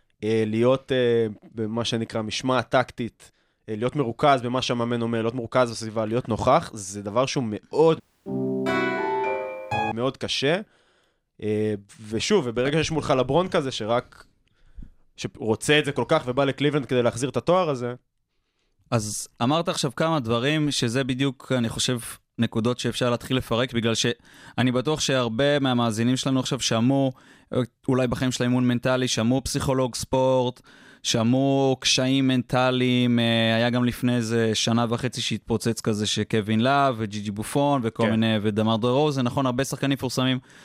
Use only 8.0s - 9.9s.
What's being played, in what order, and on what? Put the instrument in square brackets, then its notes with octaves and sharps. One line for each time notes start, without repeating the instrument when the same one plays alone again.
[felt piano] C3 G3
[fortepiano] E4 F#4
[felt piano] G4 A5
C5 D#5 D7
[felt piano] A2 [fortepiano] G#5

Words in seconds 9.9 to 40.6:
מאוד קשה. ושוב, וברגע שיש מולך לברון כזה, שרק, שרוצה את זה כל כך ובא לקליבלנד כדי להחזיר את התואר הזה, אז אמרת עכשיו כמה דברים שזה בדיוק, אני חושב, נקודות שאפשר להתחיל לפרק, בגלל שאני בטוח שהרבה מהמאזינים שלנו עכשיו שמעו, אולי בחיים של האימון מנטלי, שמעו פסיכולוג ספורט, שמעו קשיים מנטליים, אה, היה גם לפני איזה שנה וחצי שהתפוצץ כזה שקווין להב וג'י ג'י בופון וכל כן. מיני, ודמר דה רוזן, נכון, הרבה שחקנים מפורסמים